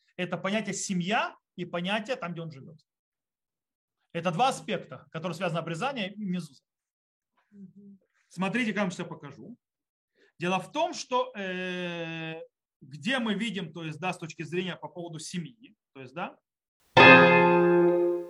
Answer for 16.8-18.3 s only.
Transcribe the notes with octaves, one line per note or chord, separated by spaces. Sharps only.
F3 G#4 A5